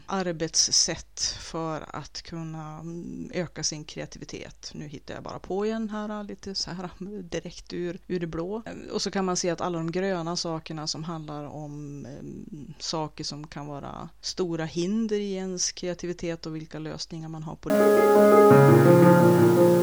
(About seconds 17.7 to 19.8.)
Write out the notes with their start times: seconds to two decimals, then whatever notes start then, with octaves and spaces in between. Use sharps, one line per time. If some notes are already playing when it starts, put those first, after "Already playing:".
Already playing: G#3 C#4
17.80 G#4
17.97 G#4
18.15 G#3
18.32 G#4
18.50 C#3
18.68 A#2
18.85 F3
19.02 F3
19.20 A#2
19.38 A#2
19.56 F3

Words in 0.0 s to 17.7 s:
arbetssätt för att kunna mm, öka sin kreativitet. Nu hittar jag bara på igen här, lite så här direkt ur, ur det blå. Eh, och så kan man se att alla de gröna sakerna som handlar om eh, saker som kan vara stora hinder i ens kreativitet och vilka lösningar man har på